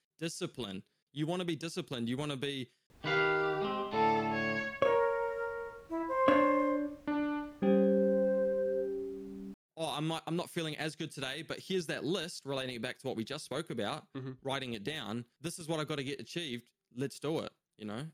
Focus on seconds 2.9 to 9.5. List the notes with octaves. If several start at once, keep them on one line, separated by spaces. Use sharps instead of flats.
D#3 G4 B4 F5
G#3 C4
A2 D3 A4
C#5
A#4 C#5
E4
C5
D4 C#5
D4
G3 C#4 G4 C5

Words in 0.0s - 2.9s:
discipline. You want to be disciplined. You want to be.